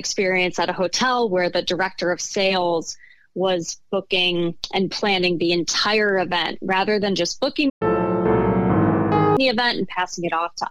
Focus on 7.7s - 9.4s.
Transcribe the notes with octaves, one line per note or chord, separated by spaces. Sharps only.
B1 A2 F3 A4
C2 A#2 F#3 A4
G#1 G#2 E3
D#3 G#4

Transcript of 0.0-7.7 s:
experience at a hotel where the director of sales was booking and planning the entire event rather than just booking